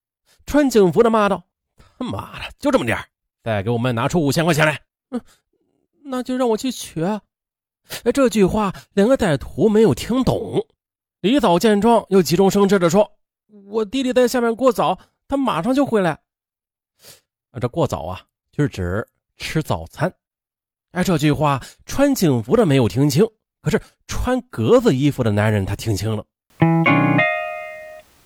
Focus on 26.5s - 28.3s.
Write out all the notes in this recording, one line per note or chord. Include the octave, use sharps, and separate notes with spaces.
E3
B1 D#3 C#4 D4 F4 C#5
D#5 F5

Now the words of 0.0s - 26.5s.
穿警服的骂道：“他妈的，就这么点再给我们拿出五千块钱来。”“嗯，那就让我去取。”哎，这句话两个歹徒没有听懂。李嫂见状，又急中生智的说：“我弟弟在下面过早，他马上就回来。”啊，这过早啊，就是指吃早餐。哎，这句话穿警服的没有听清，可是穿格子衣服的男人他听清了。